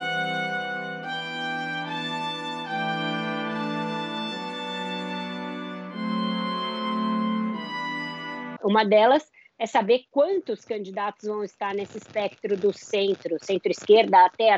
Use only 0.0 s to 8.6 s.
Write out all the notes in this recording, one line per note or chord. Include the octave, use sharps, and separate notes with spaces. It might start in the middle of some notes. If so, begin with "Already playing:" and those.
Already playing: E3 G3 C4 F#5
E3 B3 D4 G5
A5
E3 A3 D4 G5
A5
F#3 B3 D4
F#3 A3 C4 C6
E3 G3 B3 D4 B5